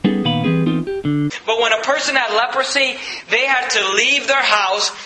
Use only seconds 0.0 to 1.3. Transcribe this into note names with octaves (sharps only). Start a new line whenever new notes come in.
G3 B3 C#4 D#4 G#4 A4
A#2 D#3 B3 F5 B5
E3 G3 A#3 C4 G#4 B4
E3 B3 C4 D#4 F4 A4
G4
D3